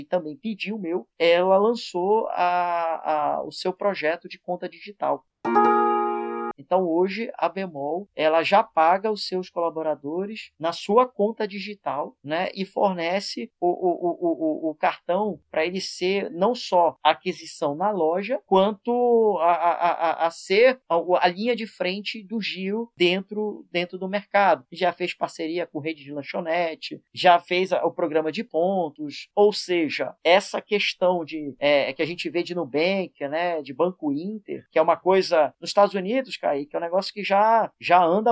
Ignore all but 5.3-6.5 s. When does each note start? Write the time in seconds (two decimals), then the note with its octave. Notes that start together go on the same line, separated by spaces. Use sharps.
5.45 A#3 F4 A#4
5.55 G#4
5.64 A#4